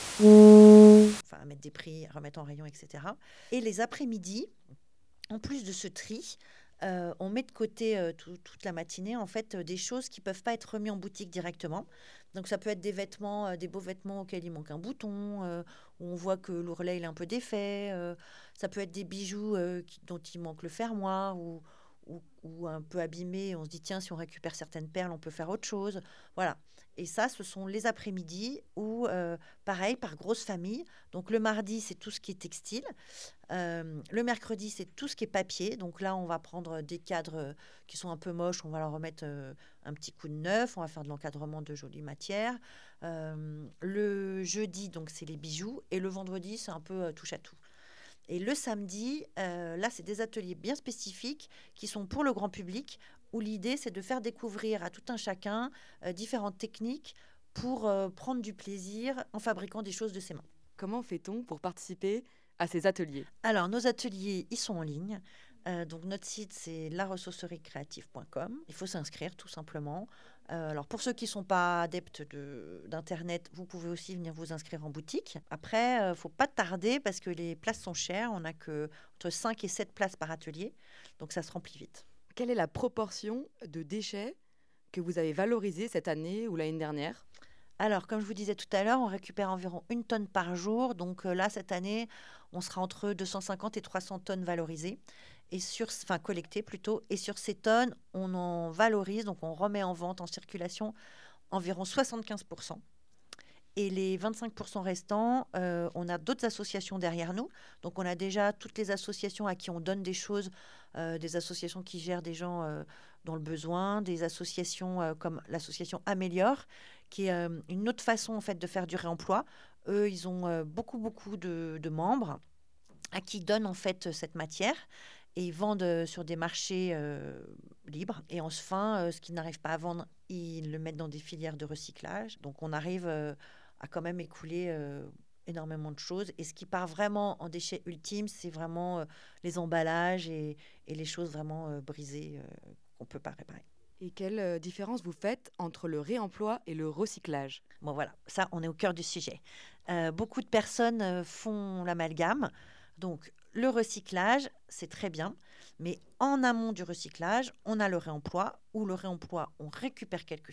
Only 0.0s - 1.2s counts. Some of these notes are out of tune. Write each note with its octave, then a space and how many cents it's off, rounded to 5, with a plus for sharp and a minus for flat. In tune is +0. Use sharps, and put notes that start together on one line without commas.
G#3 +35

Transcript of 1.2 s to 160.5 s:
enfin à mettre des prix, à remettre en rayon, etc. Et les après-midi, en plus de ce tri, euh, on met de côté toute la matinée en fait des choses qui peuvent pas être remises en boutique directement. Donc ça peut être des vêtements, des beaux vêtements auxquels il manque un bouton, où on voit que l'ourlet est un peu défait. ça peut être des bijoux dont il manque le fermoir ou ou, un peu abîmé, on se dit tiens, si on récupère certaines perles, on peut faire autre chose. Voilà. Et ça, ce sont les après-midi où, euh, pareil, par grosse famille. Donc le mardi, c'est tout ce qui est textile. Euh, le mercredi, c'est tout ce qui est papier. Donc là, on va prendre des cadres qui sont un peu moches, on va leur remettre euh, un petit coup de neuf, on va faire de l'encadrement de jolies matières. le jeudi, donc c'est les bijoux. Et le vendredi, c'est un peu touche à tout. Et le samedi, euh, là, c'est des ateliers bien spécifiques qui sont pour le grand public, où l'idée, c'est de faire découvrir à tout un chacun euh, différentes techniques pour euh, prendre du plaisir en fabriquant des choses de ses mains. Comment fait-on pour participer à ces ateliers? Alors, nos ateliers, ils sont en ligne. Euh, donc, notre site, c'est laressourceriecreative.com. Il faut s'inscrire, tout simplement. Euh, alors, pour ceux qui ne sont pas adeptes d'Internet, vous pouvez aussi venir vous inscrire en boutique. Après, il euh, ne faut pas tarder parce que les places sont chères. On n'a que entre 5 et 7 places par atelier. Donc, ça se remplit vite. Quelle est la proportion de déchets que vous avez valorisés cette année ou l'année dernière? Alors, comme je vous disais tout à l'heure, on récupère environ une tonne par jour. Donc euh, là, cette année, on sera entre 250 et 300 tonnes valorisées, et sur, enfin collectées plutôt. Et sur ces tonnes, on en valorise, donc on remet en vente, en circulation, environ 75 et les 25% restants, euh, on a d'autres associations derrière nous. Donc on a déjà toutes les associations à qui on donne des choses, euh, des associations qui gèrent des gens euh, dans le besoin, des associations comme l'association Améliore, qui est une autre façon en fait de faire du réemploi. Eux, ils ont beaucoup beaucoup de, membres à qui donnent en fait cette matière et ils vendent sur des marchés libres. Et en fin, ce qu'ils n'arrivent pas à vendre, ils le mettent dans des filières de recyclage. Donc on arrive a quand même écoulé euh, énormément de choses. Et ce qui part vraiment en déchets ultimes, c'est vraiment euh, les emballages et, les choses vraiment euh, brisées qu'on ne peut pas réparer. Et quelle différence vous faites entre le réemploi et le recyclage? Bon voilà, ça on est au cœur du sujet. beaucoup de personnes font l'amalgame. Donc le recyclage, c'est très bien, mais en amont du recyclage, on a le réemploi, où le réemploi, on récupère quelque